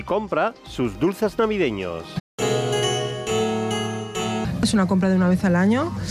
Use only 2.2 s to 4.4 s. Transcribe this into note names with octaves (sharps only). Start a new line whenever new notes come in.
C#2 B2 G#3 A4
G#4
F#4
A2 F#3 A4
G#4
A2 F#3 A4